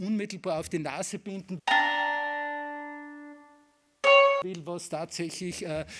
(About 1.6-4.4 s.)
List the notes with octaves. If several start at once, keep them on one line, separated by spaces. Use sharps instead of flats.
D4 A#5
C#5 C#6